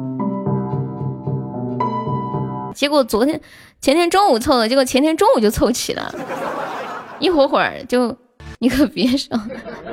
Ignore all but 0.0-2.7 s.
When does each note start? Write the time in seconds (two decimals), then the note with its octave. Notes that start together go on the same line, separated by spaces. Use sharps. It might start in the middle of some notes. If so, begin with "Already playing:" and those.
Already playing: C3
0.19 G3 B5
0.46 C2
0.73 C2
1.00 C2
1.27 C2
1.54 B2
1.80 A3 B5
2.07 C2
2.34 C2